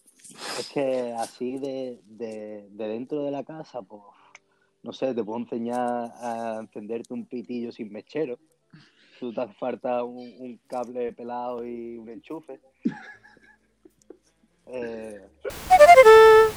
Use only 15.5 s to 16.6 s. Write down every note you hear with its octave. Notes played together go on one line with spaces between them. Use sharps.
F#5
D5
F5
C5
A4